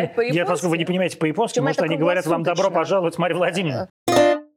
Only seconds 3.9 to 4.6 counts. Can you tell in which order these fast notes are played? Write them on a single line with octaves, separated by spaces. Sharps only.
F4 D#5 D4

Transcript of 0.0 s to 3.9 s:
Я, поскольку вы не понимаете по-японски, может, они говорят вам «добро пожаловать, Марья Владимировна».